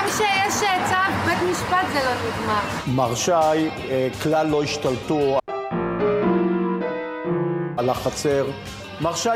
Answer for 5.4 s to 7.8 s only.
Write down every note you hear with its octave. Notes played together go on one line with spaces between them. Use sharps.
G4 E5 G5
A1 F3 A#3
B1 D4 G#4 D5
F#3 G3 A#3 E4 F4
D#4 B4 E5 A5
D3 E3 F3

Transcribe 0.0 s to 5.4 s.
כשיש צו בית משפט זה לא נגמר. מר שי אה, כלל לא השתלטו